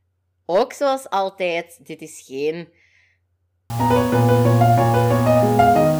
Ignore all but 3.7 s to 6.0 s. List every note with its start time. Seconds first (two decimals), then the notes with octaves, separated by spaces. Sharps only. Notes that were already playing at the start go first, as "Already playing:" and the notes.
Already playing: A#2
3.79 B3 A#5
3.90 B4
3.96 C#5
4.12 A#2 B4
4.29 B4
4.45 A#2 C#5
4.61 F5
4.77 A#2 C#5
4.94 B4
5.10 B3 C#5
5.26 D#5
5.42 G#3
5.59 F5
5.75 D#3 D#5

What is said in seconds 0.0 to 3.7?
ook zoals altijd, dit is geen